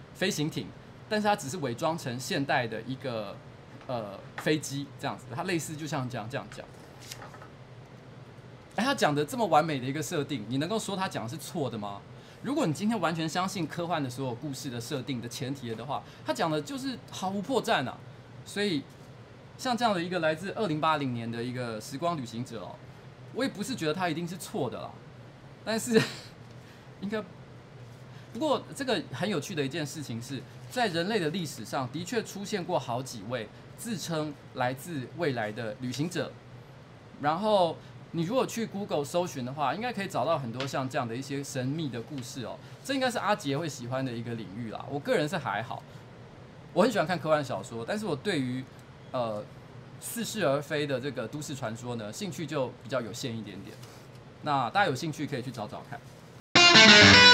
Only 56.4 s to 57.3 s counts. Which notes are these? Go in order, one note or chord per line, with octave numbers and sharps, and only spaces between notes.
F4
A3
G#3
G2
B4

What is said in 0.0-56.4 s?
飞行艇，但是它只是伪装成现代的一个呃飞机这样子，它类似就像这样这样讲。哎，他讲的这么完美的一个设定，你能够说他讲的是错的吗？如果你今天完全相信科幻的所有故事的设定的前提的话，他讲的就是毫无破绽啊。所以像这样的一个来自二零八零年的一个时光旅行者哦。我也不是觉得他一定是错的啦，但是应该不过这个很有趣的一件事情是在人类的历史上的确出现过好几位自称来自未来的旅行者，然后 你如果去 Google 搜寻的话，应该可以找到很多像这样的一些神秘的故事哦。这应该是阿杰会喜欢的一个领域啦。我个人是还好，我很喜欢看科幻小说，但是我对于呃。似是而非的这个都市传说呢，兴趣就比较有限一点点。那大家有兴趣可以去找找看。